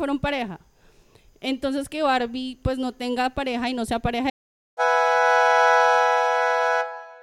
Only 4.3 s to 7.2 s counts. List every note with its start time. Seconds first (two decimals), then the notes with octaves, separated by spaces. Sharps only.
4.79 B4 E5 F#5 G#5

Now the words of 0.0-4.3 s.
fueron pareja. Entonces que Barbie pues no tenga pareja y no sea pareja